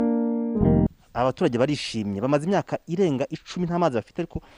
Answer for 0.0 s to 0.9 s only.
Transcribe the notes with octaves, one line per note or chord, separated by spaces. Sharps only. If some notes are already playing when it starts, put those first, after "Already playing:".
Already playing: A#3 D4
G#3
F1 D#3 G3 A#3